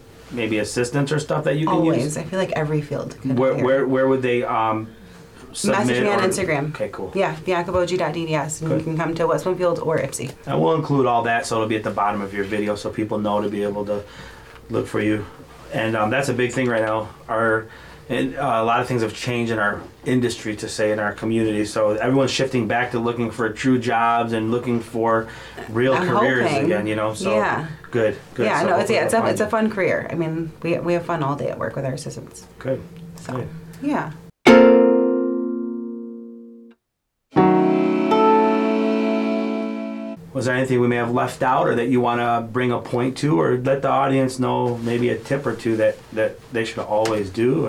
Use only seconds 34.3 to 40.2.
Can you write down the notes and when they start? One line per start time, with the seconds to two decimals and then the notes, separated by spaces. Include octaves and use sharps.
34.47 A#3 C4 F4 A4 A#4 F#5
37.36 D#3 F#3 A3 C#4 E4
38.11 A4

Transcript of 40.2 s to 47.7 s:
Was there anything we may have left out, or that you want to bring a point to, or let the audience know maybe a tip or two that that they should always do?